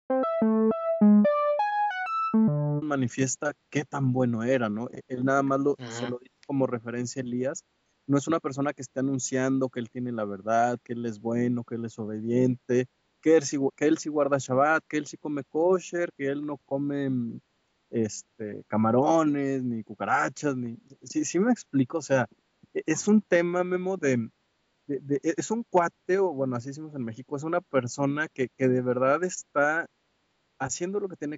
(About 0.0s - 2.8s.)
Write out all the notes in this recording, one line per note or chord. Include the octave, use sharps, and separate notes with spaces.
C4
E5
A3
E5
G#3
D5
G#5
G#5
F#5
E6
A3
D3